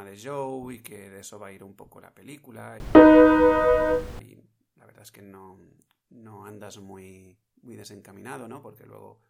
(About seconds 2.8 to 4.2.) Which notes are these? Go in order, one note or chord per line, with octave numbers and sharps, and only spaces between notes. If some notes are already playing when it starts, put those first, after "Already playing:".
D#4 B4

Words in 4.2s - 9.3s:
y la verdad es que no, no andas muy, muy desencaminado, ¿no? Porque luego,